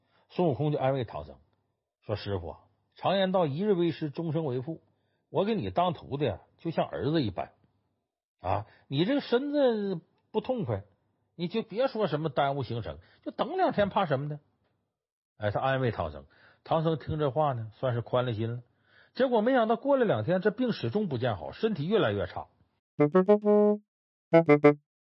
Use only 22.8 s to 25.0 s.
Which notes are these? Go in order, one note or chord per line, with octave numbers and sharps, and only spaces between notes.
D3
F#3
G#3
G#3
E3
D3
D3